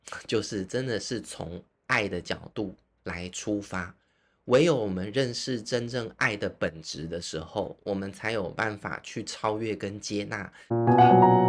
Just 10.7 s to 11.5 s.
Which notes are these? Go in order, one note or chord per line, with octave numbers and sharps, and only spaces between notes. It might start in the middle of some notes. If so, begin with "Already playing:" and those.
Already playing: A#2
B2 G#5
F#5
F#3 G#5
A#5